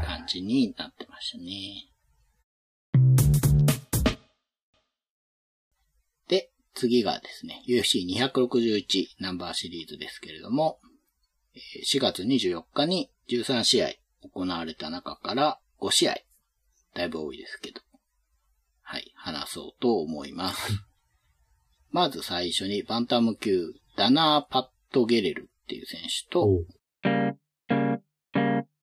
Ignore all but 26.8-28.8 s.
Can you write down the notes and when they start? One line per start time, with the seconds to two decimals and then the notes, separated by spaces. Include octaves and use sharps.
27.05 C#3 G3 A#3
27.70 C#3 G3 A#3
28.35 C#3 G3 A#3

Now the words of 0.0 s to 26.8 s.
感じになってましたね。で、次がですね、UFC261 ナンバーシリーズですけれども、えー 4月24日に13試合 行われた中から5試合、だいぶ多いですけど、はい、話そうと思います。まず最初にバンタム級、ダナー・パット・ゲレルっていう選手とお、